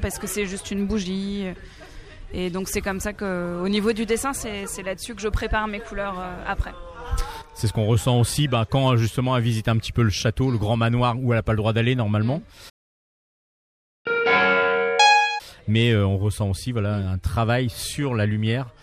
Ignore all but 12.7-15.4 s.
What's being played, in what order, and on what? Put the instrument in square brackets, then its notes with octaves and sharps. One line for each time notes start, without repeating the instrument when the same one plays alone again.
[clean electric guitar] A#4
A#4 C#5 F#5
[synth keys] G#5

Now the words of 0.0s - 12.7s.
Est-ce que c'est juste une bougie? Et donc c'est comme ça que, au niveau du dessin, c'est c'est là-dessus que je prépare mes couleurs euh, après. C'est ce qu'on ressent aussi bah, quand justement elle visite un petit peu le château, le grand manoir où elle a pas le droit d'aller normalement.